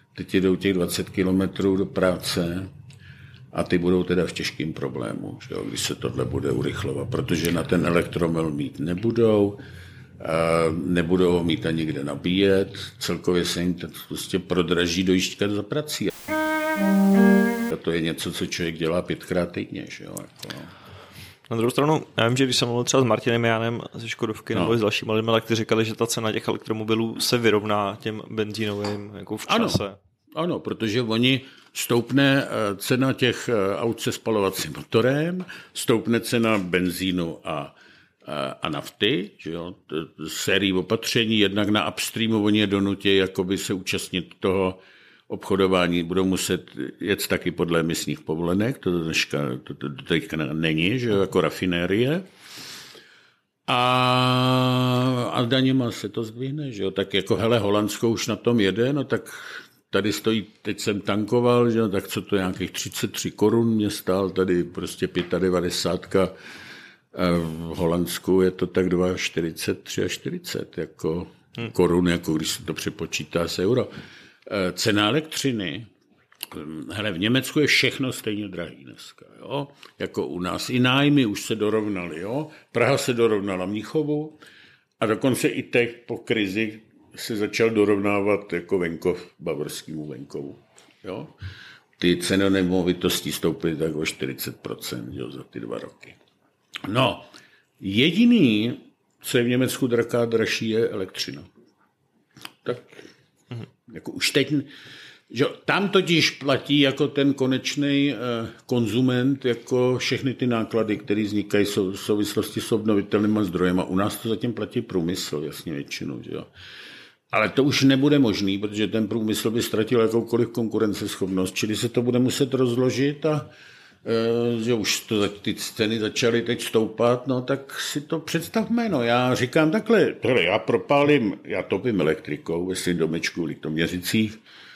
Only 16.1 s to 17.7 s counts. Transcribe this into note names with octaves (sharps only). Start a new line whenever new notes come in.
D#4
G3
A#3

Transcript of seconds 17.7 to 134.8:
a to je něco, co člověk dělá pětkrát týdně. Že jo, jako. Na druhou stranu, já vím, že když jsem mluvil třeba s Martinem Jánem ze Škodovky no. nebo s dalšími lidmi, kteří říkali, že ta cena těch elektromobilů se vyrovná těm benzínovým jako v čase. Ano. Ano, protože oni stoupne eh, cena těch eh, aut se spalovacím motorem, stoupne cena benzínu a, a, a nafty, že jo, sérii opatření, jednak na upstreamu oni je donutí jakoby se účastnit toho obchodování, budou muset jet taky podle emisních povolenek, to dneška to, to, to teďka není, že jo, jako rafinérie. A, a daněma se to zdvihne, že jo, tak jako hele, Holandsko už na tom jede, no tak tady stojí, teď jsem tankoval, že, tak co to nějakých 33 korun mě stál, tady prostě 95 v Holandsku je to tak 2,43 a 40 jako hmm. korun, jako když se to přepočítá z euro. Eh, cena elektřiny, hele, v Německu je všechno stejně drahý dneska, jo? jako u nás. I nájmy už se dorovnaly, jo? Praha se dorovnala Mnichovu a dokonce i teď po krizi se začal dorovnávat jako venkov bavorskému venkovu. Jo? Ty ceny nemovitostí stouply tak o 40% jo, za ty dva roky. No, jediný, co je v Německu draká dražší, je elektřina. Tak jako už teď, že tam totiž platí jako ten konečný eh, konzument jako všechny ty náklady, které vznikají v souvislosti s obnovitelnými zdrojemi. U nás to zatím platí průmysl, jasně většinu. Že jo. Ale to už nebude možný, protože ten průmysl by ztratil jakoukoliv konkurenceschopnost, čili se to bude muset rozložit a e, že už to, ty ceny začaly teď stoupat, no tak si to představme, no já říkám takhle, tohle, já propálím, já topím elektrikou ve svým domečku v Litoměřicích